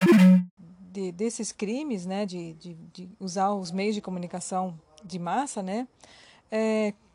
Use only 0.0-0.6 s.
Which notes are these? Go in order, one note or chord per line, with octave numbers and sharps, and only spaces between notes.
F#3
F4
A3
F#3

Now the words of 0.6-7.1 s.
de, desses crimes, né, de, de, de, usar os meios de comunicação de massa, né, é,